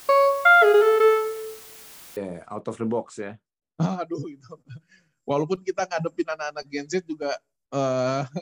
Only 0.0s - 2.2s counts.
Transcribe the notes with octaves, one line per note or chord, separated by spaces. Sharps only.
C#5
F5
G#4
G#4
A4
A4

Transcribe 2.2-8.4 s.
Iya, out of the box ya. aduh itu walaupun kita ngadepin anak-anak Gen Z juga eh,